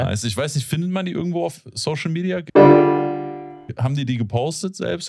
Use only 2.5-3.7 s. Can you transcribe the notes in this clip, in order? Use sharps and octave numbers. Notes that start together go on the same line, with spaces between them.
D3 G3 D4 F4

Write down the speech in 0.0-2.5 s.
nice. Ich weiß nicht, findet man die irgendwo auf Social Media?